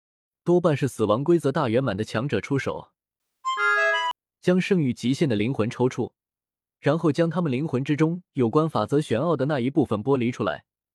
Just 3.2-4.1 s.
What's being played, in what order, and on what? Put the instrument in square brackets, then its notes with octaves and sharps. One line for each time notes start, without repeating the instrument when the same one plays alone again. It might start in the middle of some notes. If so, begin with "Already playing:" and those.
[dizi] C6
[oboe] G#4 [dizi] F6
[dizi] E5
B5